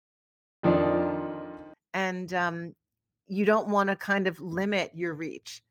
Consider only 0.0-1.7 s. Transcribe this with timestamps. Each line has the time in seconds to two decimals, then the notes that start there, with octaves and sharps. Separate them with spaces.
0.63 F2 D#3 F3 D4 D#4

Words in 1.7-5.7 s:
and um, you don't want to kind of limit your reach.